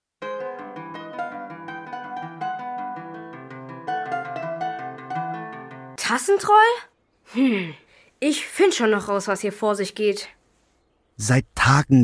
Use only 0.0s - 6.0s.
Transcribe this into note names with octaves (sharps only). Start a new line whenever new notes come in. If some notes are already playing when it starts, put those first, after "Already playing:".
G#3 C5
B3
G2
E3
G#3 D#5
B3
F5
G2
E3
G#3 G5
B3
F#5
G2
G5
E3
G#3 F#5
B3
G2
E3
A3
C3
C3
E3
A3 F#5
C3
F5
C3
E5
E3
A3 F#5
C3
C3
E3 F#5
A3
C3
C3